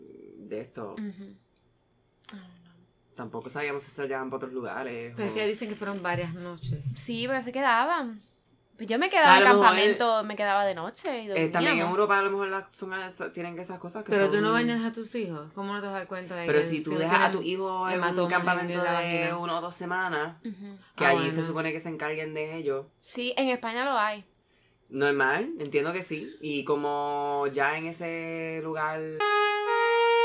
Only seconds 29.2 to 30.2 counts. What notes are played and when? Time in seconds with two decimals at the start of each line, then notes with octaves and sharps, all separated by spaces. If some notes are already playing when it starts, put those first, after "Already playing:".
Already playing: G#4
29.68 A#4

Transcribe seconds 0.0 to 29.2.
De esto. Don't know. Tampoco sabíamos si se llevaban para otros lugares. Pero es o- que dicen que fueron varias noches. Sí, pero se quedaban. Pues yo me quedaba en campamento, me quedaba de noche y Eh, también en Europa a lo mejor las- son, tienen esas cosas que Pero son- tú no bañas a tus hijos. ¿Cómo no te das cuenta de Pero que si tú dejas a tu hijo en un campamento de una o dos semanas, que Ah, allí se supone que se encarguen de ellos, Sí, en España lo hay. normal, entiendo que sí. Y como ya en ese lugar